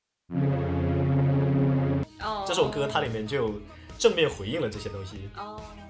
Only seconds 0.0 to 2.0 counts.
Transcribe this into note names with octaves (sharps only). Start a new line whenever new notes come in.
F2 C#3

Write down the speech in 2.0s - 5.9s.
哦，这首歌它里面就正面回应了这些东西，哦，